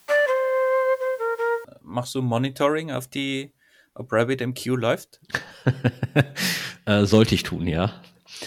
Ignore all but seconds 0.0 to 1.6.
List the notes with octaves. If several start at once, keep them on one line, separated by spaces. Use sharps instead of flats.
D5
C5
C5
A#4
A#4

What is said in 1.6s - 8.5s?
machst du Monitoring auf die, ob RabbitMQ läuft? äh, sollte ich tun, ja.